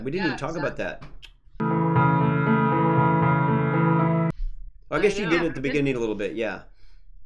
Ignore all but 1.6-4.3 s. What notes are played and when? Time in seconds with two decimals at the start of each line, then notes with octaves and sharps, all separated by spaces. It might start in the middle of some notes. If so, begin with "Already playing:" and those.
Already playing: C#3 E3 A3
1.70 E3
1.96 C#3
2.21 A3
2.46 A3
2.72 E3
2.97 C#3
3.22 C#3
3.48 A3
3.74 E3
3.99 E4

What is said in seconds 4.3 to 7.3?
Well, I I guess you did at the beginning a little bit. Yeah.